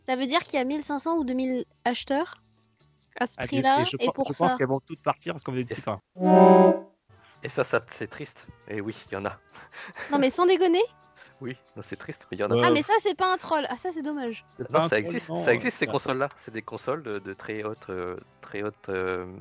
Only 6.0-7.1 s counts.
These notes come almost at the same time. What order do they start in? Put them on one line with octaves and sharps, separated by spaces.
F#3 D#4 G3 E4